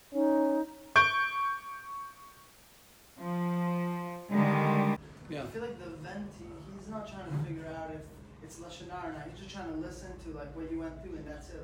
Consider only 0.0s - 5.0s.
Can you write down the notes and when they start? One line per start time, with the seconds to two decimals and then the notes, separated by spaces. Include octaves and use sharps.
0.14 C#4 D#4
0.96 C#6 G6 D7
3.21 F3
4.31 D3 D#3 G3 G#3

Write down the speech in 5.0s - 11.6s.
Yeah. I feel like the venti, he's not trying to figure out if it's lashon hara or not. He's just trying to listen to like what you went through, and that's it.